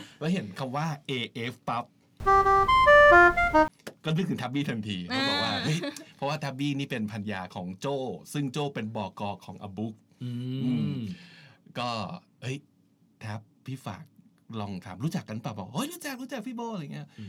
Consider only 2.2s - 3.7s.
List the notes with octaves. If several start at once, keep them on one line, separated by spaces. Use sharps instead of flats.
G4
G4
C6
D5
F4
F5
D#4